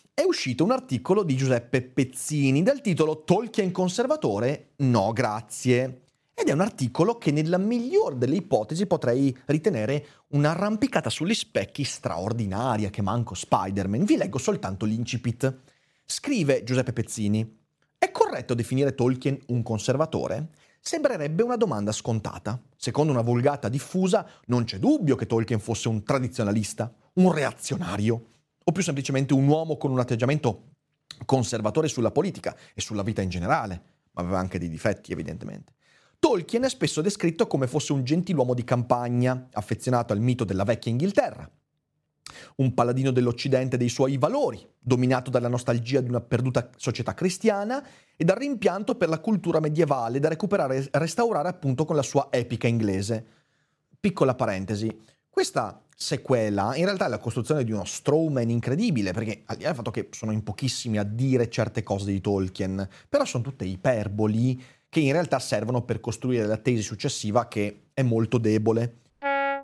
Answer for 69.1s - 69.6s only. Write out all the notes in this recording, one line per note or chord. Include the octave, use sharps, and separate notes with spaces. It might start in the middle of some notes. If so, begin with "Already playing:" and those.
C#4